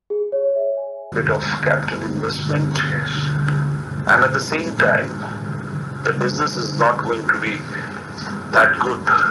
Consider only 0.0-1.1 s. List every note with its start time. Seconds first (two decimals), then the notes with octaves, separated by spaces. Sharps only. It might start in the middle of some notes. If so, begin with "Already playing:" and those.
0.10 G#4
0.32 C#5
0.55 E5
0.77 G#5